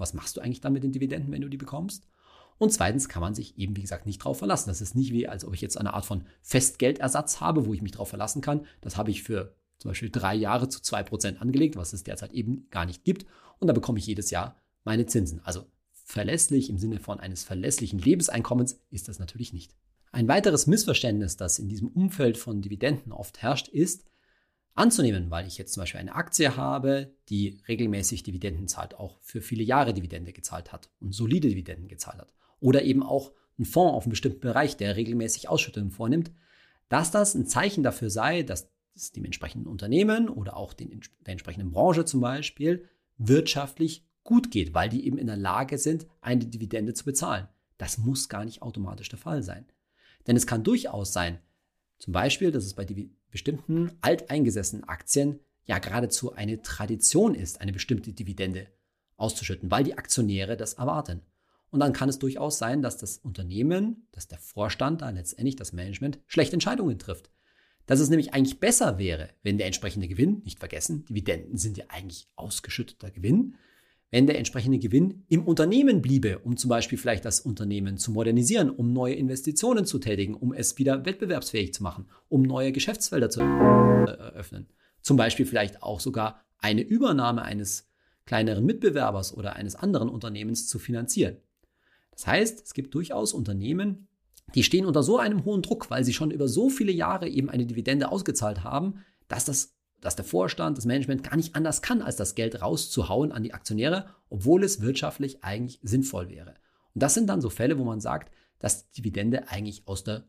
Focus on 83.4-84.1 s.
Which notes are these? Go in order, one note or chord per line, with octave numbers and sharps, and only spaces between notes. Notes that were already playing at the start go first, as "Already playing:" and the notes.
Already playing: C#2 F4
B2 G#3